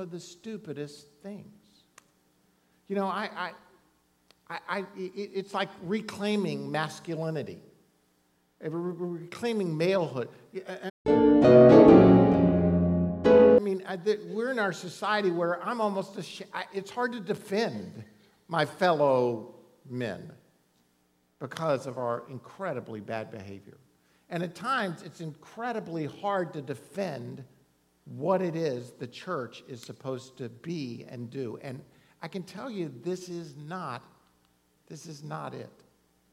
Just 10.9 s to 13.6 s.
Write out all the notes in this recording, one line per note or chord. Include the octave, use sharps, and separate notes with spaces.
A#3 D4 A4
C3 A#3 C#4 F#4 B4 D#5
C#4 D4 E4 G#4 A4 C#5
A#2 F#3 G#3 C4 C#4 G4
F2 G#3
G#3 A3 C#4 G#4 B4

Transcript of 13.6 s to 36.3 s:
mean, we're in our society where I'm almost ashamed. It's hard to defend my fellow men because of our incredibly bad behavior. And at times, it's incredibly hard to defend what it is the church is supposed to be and do. And I can tell you, this is not, this is not it.